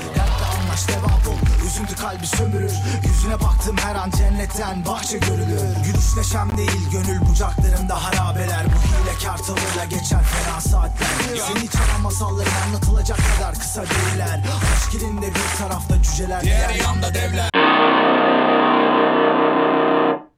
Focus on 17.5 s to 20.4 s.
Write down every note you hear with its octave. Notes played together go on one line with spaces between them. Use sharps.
F#2 D#3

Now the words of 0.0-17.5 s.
Dertte anlaş devam ol Üzüntü kalbi sömürür. Yüzüne baktım her an cennetten bahçe görülür. Gülüş neşem değil gönül bucaklarımda harabeler. Bu hilekar tavırla geçer fena saatler. Seni çaran masallarım anlatılacak kadar kısa değiller. Aşk ilinde bir tarafta cüceler Diğer yanda devler.